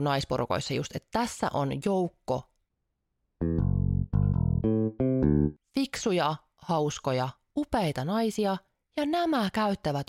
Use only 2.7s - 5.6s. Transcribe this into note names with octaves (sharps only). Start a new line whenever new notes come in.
E2
F#1
G1
E1
A2
C3
D2